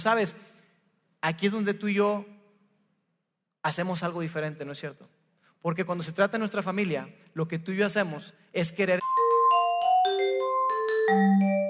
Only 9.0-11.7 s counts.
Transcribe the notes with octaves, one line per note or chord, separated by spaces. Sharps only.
C6
A#4
C6
F5
F#5
G4
C5
C6
A4
A4
G3
D5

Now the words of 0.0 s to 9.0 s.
Y sabes, aquí es donde tú y yo hacemos algo diferente, ¿no es cierto? Porque cuando se trata de nuestra familia, lo que tú y yo hacemos es querer